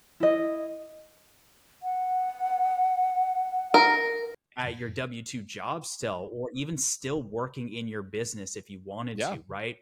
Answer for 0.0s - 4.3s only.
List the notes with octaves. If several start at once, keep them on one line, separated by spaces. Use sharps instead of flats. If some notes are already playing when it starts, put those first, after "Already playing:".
E4 D#5
F#5
A#4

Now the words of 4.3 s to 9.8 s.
at your W 2 job still, or even still working in your business if you wanted yeah. to, right?